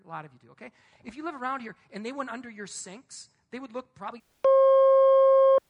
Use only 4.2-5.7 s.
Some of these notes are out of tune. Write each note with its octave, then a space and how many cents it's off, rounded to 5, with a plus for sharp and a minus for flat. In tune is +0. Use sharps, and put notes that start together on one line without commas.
C5 +45